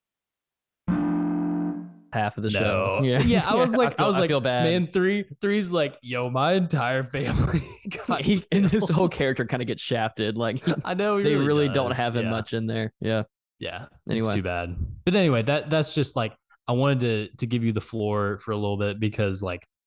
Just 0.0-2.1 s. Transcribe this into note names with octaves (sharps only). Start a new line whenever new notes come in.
F3 A3 D4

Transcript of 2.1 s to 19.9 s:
half of the show. no. Yeah, I was like, I, feel- was like, feel bad. man, three, three's like, yo, my entire family. got he, and his whole character kind of gets shafted. Like I know he they really don't have him yeah. much in there. Yeah. Yeah, Anyway. it's too bad. But anyway, that that's just like I wanted to to give you the floor for a little bit because like